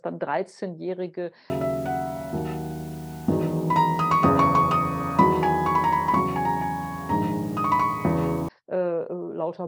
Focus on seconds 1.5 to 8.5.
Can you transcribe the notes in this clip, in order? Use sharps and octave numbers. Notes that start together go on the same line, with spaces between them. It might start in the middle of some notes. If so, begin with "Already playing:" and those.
Already playing: D#2 C#3 F#3 E5
E5
F#5
D#2 D#3 F#3
E1 E2 D#3 F#3
B5
A#5
D#6
C#6
F#1 E2 C#3 D#6
C#6
C#6
D#6
E2 D#3 F#3 B5
G#5
C#6
B5
A#5
B5
B5
E2 C#3 F#3 C#6
G#5
A#5
G#5
A#1 G#2 D#3 A#5
D#6
C#6
B5
C#6
E1 E2 C#3 E3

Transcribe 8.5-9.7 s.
äh, lauter